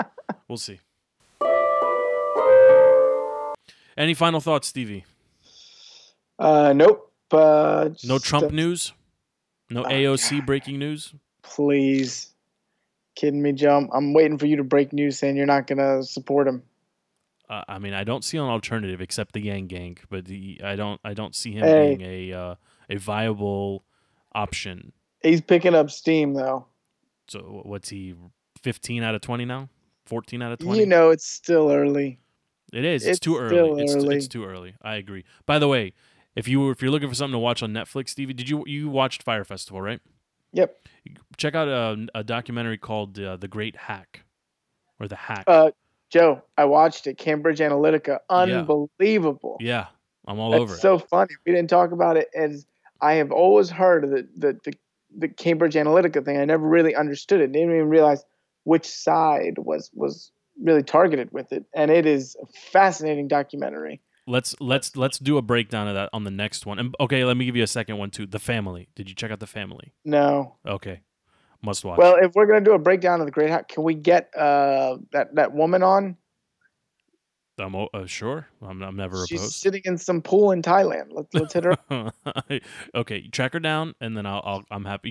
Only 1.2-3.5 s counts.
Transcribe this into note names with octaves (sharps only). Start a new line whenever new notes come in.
D5 E5
B4
A4 A#4 C5 D#5
D4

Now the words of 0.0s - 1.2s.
we'll see.